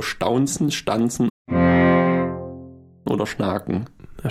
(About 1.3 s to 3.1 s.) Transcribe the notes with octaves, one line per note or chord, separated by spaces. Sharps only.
F2 C3 F3 C4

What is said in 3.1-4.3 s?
oder Schnaken. Der